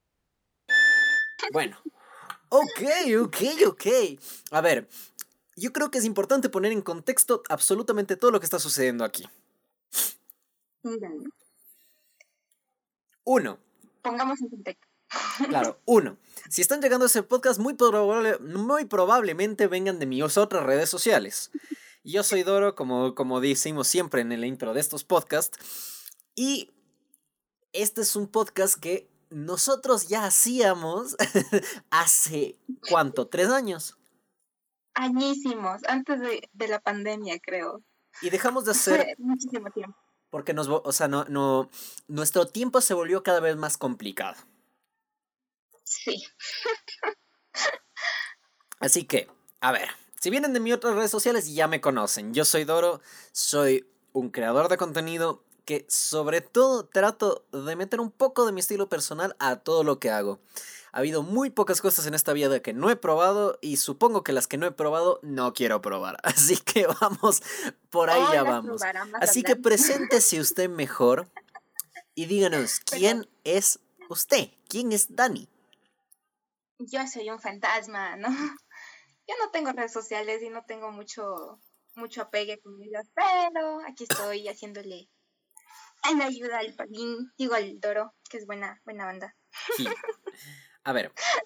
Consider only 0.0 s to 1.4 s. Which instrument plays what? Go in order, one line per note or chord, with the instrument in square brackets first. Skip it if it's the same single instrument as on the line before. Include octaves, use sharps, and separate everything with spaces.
[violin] A6